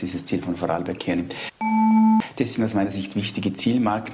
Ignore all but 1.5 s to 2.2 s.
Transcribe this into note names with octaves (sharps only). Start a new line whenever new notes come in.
A3
A3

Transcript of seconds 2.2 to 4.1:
Das sind aus meiner Sicht wichtige Zielmarken.